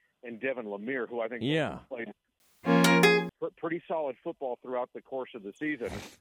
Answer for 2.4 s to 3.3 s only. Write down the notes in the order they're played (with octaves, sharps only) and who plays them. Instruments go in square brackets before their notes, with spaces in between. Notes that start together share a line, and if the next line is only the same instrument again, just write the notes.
[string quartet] F3 A#3 C#4 F4
[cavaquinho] A#4
G#4